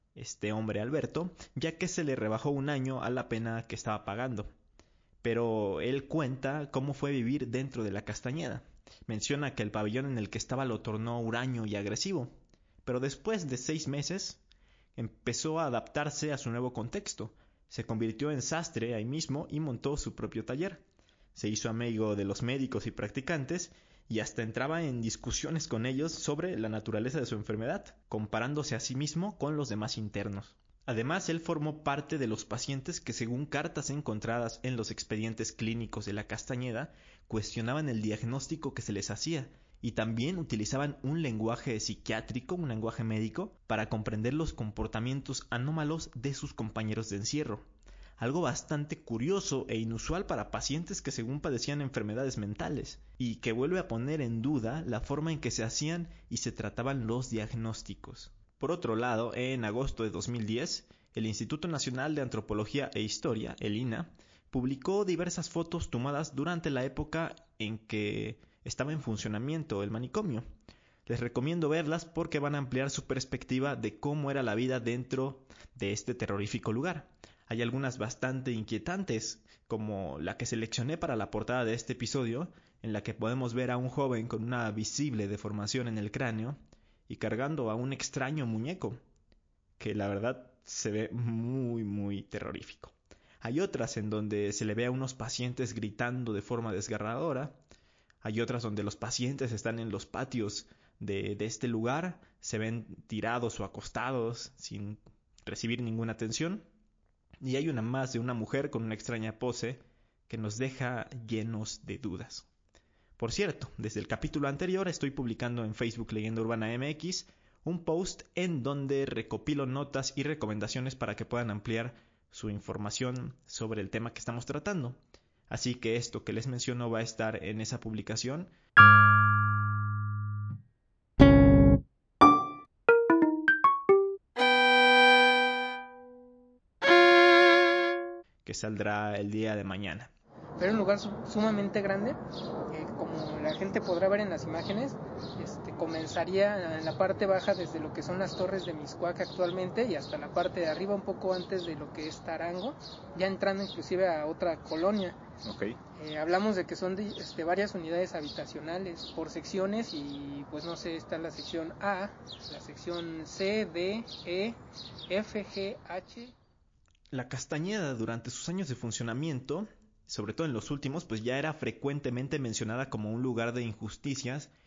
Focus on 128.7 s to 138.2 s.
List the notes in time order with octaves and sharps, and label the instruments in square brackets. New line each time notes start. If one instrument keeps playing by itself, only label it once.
[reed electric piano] G#2 D6 F6 G#6
[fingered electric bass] G1 C2 C#4
[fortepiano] D6
[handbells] A#4
E4
D#4
G6
C#6
G4
[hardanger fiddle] B3 G5
[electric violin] F4 C#5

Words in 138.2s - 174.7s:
que saldrá el día de mañana. Pero un lugar sumamente grande, eh, como la gente podrá ver en las imágenes, este, comenzaría en la parte baja desde lo que son las torres de Miscuac actualmente y hasta la parte de arriba un poco antes de lo que es Tarango, ya entrando inclusive a otra colonia. Okay. Eh, hablamos de que son de, este, varias unidades habitacionales por secciones y pues no sé, está la sección A, la sección C, D, E, F, G, H. La Castañeda durante sus años de funcionamiento sobre todo en los últimos, pues ya era frecuentemente mencionada como un lugar de injusticias